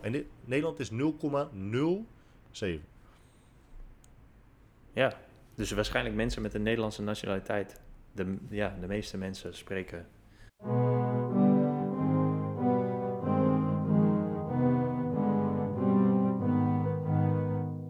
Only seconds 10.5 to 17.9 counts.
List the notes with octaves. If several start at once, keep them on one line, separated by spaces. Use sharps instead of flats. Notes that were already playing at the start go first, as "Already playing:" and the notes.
B2 G#3 B3
D3 G3 B3
G#2 D#3 G#3 C4
B2 G3 B3
G2 D#3 G#3 C4
F2 D#3 G#3
C3 D#3 B3
G2 D3 G#3 B3
B2 G3 C4
G#2 D#3 B3
G#2 D#3 B3